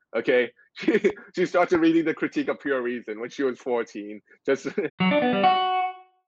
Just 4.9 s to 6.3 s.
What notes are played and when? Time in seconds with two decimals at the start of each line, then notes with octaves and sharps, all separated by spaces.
5.00 F#3
5.11 D4
5.22 B3
5.33 G3
5.44 F#4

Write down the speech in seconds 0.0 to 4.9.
Okay, she she started reading the Critique of Pure Reason when she was 14, just